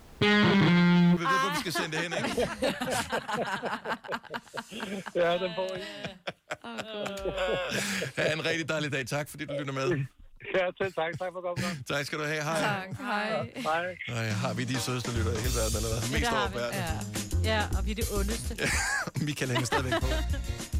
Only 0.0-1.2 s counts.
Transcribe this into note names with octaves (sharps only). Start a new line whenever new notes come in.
G#3
F3
G3
D#3
F3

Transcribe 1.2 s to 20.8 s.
vi ved, hvor vi skal sende det hen. Ikke? Ja, den får I. Ha' en rigtig dejlig dag. Tak, fordi du lytter med. Ja, selv tak. Tak for godt. Tak skal du have. Hej. Tak, hej. Hej. Nej, har vi de sødeste lytter i hele verden, eller hvad? Mest det har over vi. verden. Ja, og vi er det ondeste. Michael hænger stadigvæk på.